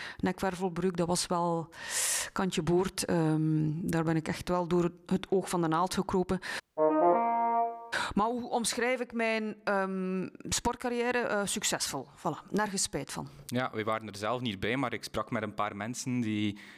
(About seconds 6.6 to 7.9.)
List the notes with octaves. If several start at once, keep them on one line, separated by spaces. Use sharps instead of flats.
D#3
D#4
F3
A#3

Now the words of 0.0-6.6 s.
Nekwervelbreuk, dat was wel kantje boord. Um, daar ben ik echt wel door het oog van de naald gekropen.